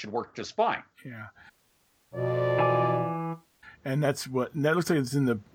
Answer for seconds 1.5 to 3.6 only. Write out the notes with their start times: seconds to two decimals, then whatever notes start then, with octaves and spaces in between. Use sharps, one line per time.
2.14 F2 B2 F3 D5
2.59 E3 G#5 D6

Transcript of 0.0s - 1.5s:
should work just fine. Yeah,